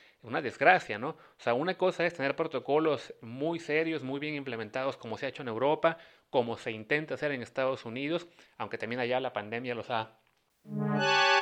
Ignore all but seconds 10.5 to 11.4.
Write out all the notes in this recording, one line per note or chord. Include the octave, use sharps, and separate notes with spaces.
D3 G#3
G4 C#5 G#5 A5 F#6